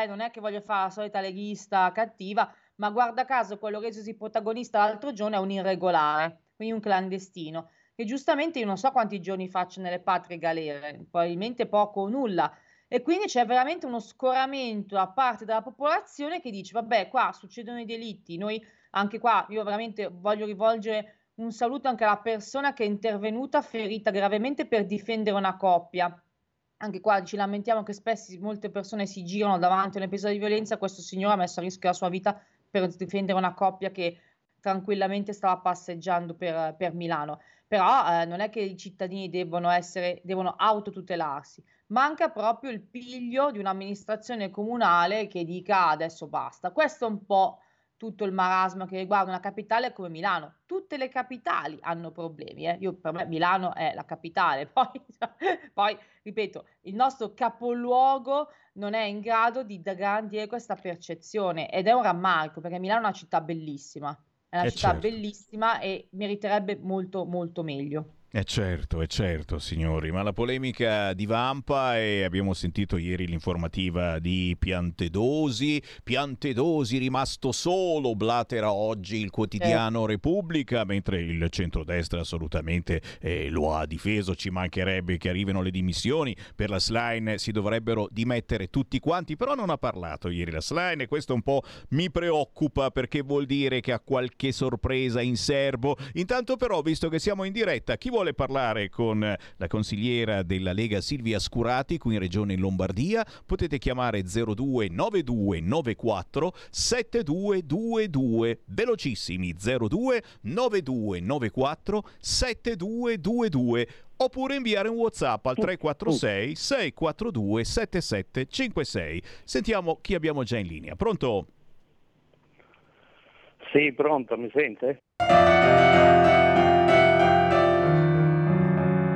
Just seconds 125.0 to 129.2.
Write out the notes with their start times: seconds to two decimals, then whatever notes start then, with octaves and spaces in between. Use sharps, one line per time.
125.20 F5
125.29 F2 D5 E5
125.46 E5 F#5
125.62 C3 D#5 F5
125.77 E5 F#5
125.92 F2 D#5 F5
126.24 F3 E5 F#5
126.56 F2 F5 G5
126.88 C3 E5 F#5
127.19 F2 F5 G5
127.51 F3 D5 E5
127.83 D#3
128.15 D#3
128.46 F#2
128.77 F#2